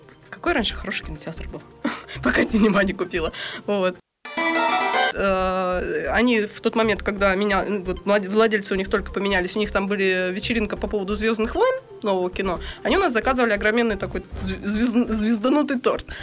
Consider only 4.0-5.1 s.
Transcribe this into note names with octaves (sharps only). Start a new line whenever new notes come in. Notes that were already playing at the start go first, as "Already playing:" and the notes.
D5
E4 B5 D6
E5 F5 A#5
F#4 E5 D6
G4 B5
C5 D5 F#5 G5